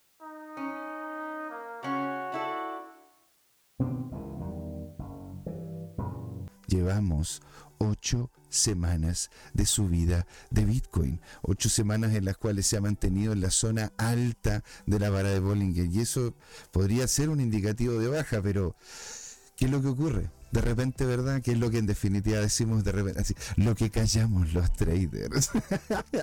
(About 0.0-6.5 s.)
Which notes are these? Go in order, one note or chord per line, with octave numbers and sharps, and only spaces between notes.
D#4
C#4
A#3
C#3 C#4 F#4
D4 E4 A4
B2 D#3 B3 C4
F#1 C#2 F#2 E3
E2 D#3 G3
F#1
G2 E3
F#2 A#2 C#3 E3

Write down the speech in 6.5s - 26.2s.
Llevamos ocho semanas de subida de Bitcoin. Ocho semanas en las cuales se ha mantenido en la zona alta de la vara de Bollinger. Y eso podría ser un indicativo de baja, pero ¿qué es lo que ocurre? de repente, ¿verdad? Que es lo que en definitiva decimos de repente, así, lo que callamos los traders.